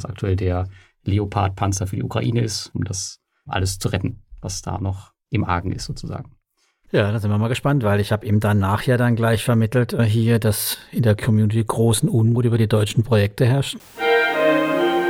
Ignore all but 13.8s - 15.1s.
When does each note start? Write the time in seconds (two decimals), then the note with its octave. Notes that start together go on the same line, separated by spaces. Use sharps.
13.99 E4 A#4 F5 G5 A#5
14.34 D#3 C#4 C5 D#5
14.76 F3 A#4 G5